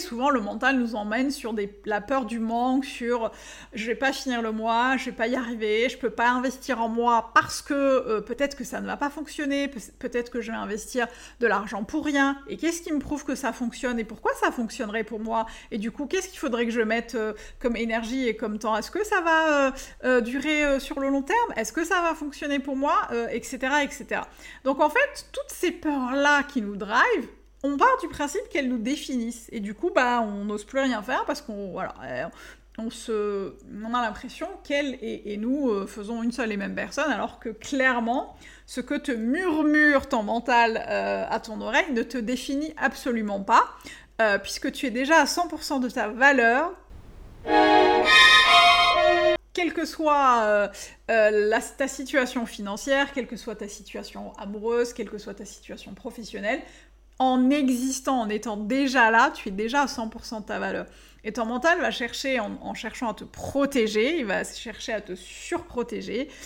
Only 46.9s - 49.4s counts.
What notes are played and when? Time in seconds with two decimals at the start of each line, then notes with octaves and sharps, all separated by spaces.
47.47 A#3 D#4 F#4 G#4 G#5
48.06 C6 D#6 A6 A#6 D7
48.47 F5 C6 C#6 D#6
48.94 F4 D#5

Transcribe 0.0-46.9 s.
Souvent, le mental nous emmène sur la peur du manque, sur je vais pas finir le mois, je vais pas y arriver, je peux pas investir en moi parce que euh, peut-être que ça ne va pas fonctionner, peut-être que je vais investir de l'argent pour rien. Et qu'est-ce qui me prouve que ça fonctionne et pourquoi ça fonctionnerait pour moi? Et du coup, qu'est-ce qu'il faudrait que je mette euh, comme énergie et comme temps? Est-ce que ça va euh, durer sur le long terme? Est-ce que ça va fonctionner pour moi? Etc. etc. Donc en fait, toutes ces peurs-là qui nous drive, on part du principe qu'elles nous définissent. Et du coup, bah, on n'ose plus rien faire parce qu'on voilà, euh, on, se, on a l'impression qu'elles et, nous euh, faisons une seule et même personne, alors que clairement, ce que te murmure ton mental euh, à ton oreille ne te définit absolument pas, puisque tu es déjà à 100% de ta valeur,